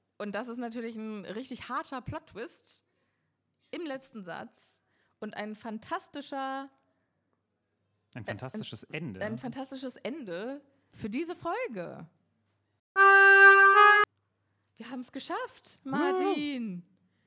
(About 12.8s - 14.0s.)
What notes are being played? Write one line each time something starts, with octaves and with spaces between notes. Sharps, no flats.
G4
G#4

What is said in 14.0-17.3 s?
Wir haben es geschafft, Martin.